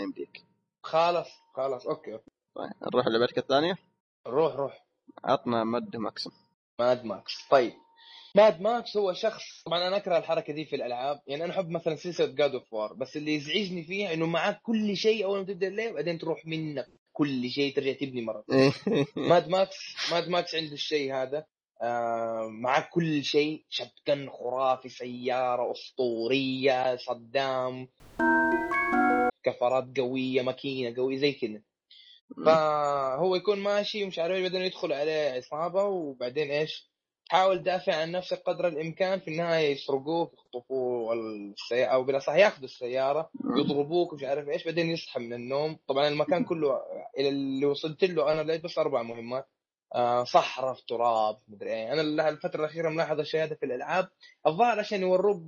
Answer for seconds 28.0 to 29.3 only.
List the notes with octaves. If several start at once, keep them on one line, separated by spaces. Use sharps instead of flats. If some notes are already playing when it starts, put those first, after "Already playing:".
B3 E4 E5 A#5 G6
F4
C#6 G#6 C#7
B3 D4 F#5 F6
B4